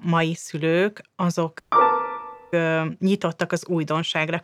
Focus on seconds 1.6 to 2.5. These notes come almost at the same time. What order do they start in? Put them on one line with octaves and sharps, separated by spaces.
D6 A#4 B4 A5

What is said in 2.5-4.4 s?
ö, nyitottak az újdonságra,